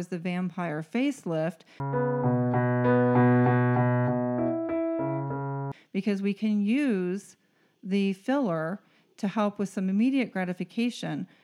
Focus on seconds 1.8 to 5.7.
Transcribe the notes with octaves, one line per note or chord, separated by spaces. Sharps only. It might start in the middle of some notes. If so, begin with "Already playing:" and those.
Already playing: C#3
B3
B2
B2
B3
B2
B2
B2
B2
E4
E4
C#3
C#3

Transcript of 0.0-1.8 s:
is the vampire facelift